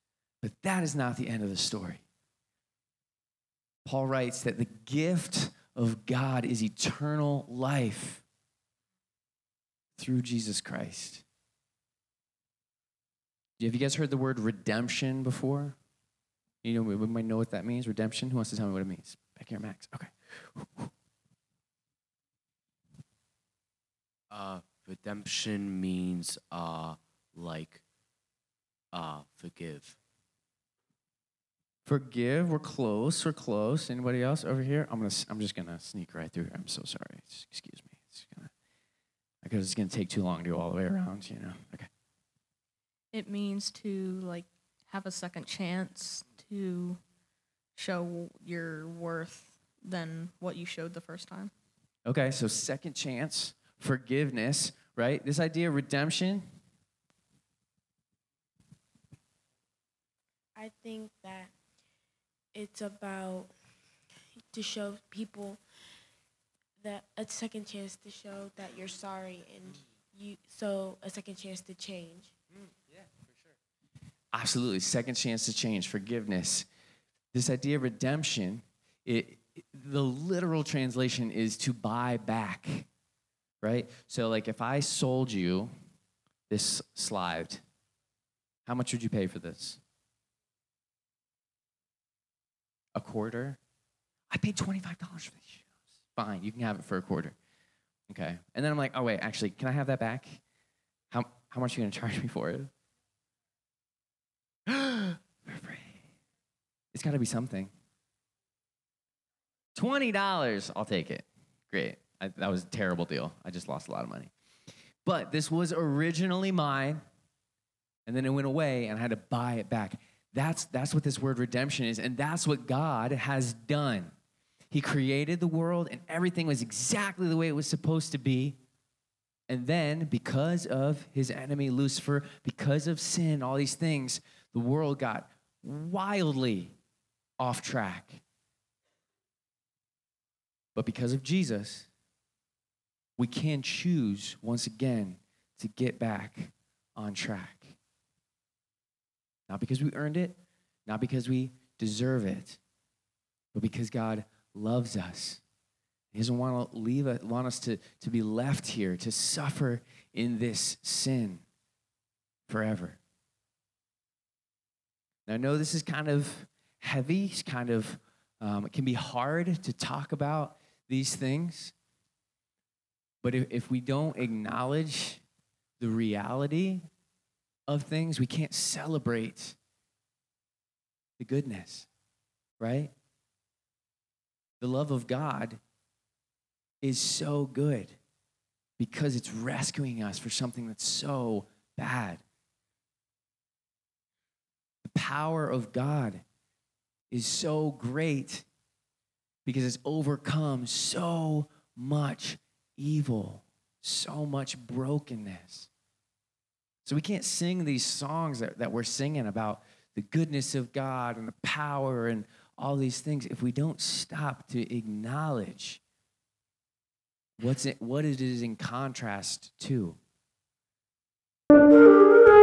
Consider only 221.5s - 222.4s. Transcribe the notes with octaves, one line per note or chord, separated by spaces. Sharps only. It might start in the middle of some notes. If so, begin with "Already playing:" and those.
Already playing: D4
A#4
G4
G#4
A#4
A#4
G#4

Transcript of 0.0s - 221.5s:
But that is not the end of the story. Paul writes that the gift of God is eternal life through Jesus Christ. Have you guys heard the word redemption before? You know, we might know what that means. Redemption. Who wants to tell me what it means? Back here, Max. Okay. Uh, redemption means uh, like uh, forgive. Forgive. We're close. We're close. Anybody else over here? I'm gonna. I'm just gonna sneak right through. Here. I'm so sorry. Excuse me. It's gonna. Because it's gonna take too long to go all the way around. You know. Okay. It means to like have a second chance to show your worth than what you showed the first time. Okay. So second chance forgiveness, right? This idea of redemption. I think that it's about to show people that a second chance to show that you're sorry and you so a second chance to change. Absolutely, second chance to change, forgiveness. This idea of redemption, it, the literal translation is to buy back right? So, like, if I sold you this slide, how much would you pay for this? A quarter? I paid $25 for these shoes. Fine, you can have it for a quarter. Okay. And then I'm like, oh, wait, actually, can I have that back? How, how much are you going to charge me for it? for free. It's got to be something. $20. I'll take it. Great. I, that was a terrible deal. I just lost a lot of money. But this was originally mine, and then it went away, and I had to buy it back. That's, that's what this word redemption is, and that's what God has done. He created the world, and everything was exactly the way it was supposed to be. And then, because of his enemy Lucifer, because of sin, all these things, the world got wildly off track. But because of Jesus, we can choose once again to get back on track. Not because we earned it, not because we deserve it, but because God loves us. He doesn't want to leave us, want us to, to be left here to suffer in this sin forever. Now, I know this is kind of heavy, it's kind of, um, it can be hard to talk about these things. But if, if we don't acknowledge the reality of things, we can't celebrate the goodness, right? The love of God is so good because it's rescuing us for something that's so bad. The power of God is so great because it's overcome so much evil, so much brokenness. So we can't sing these songs that, that we're singing about the goodness of God and the power and all these things if we don't stop to acknowledge what's it, what it is in contrast to.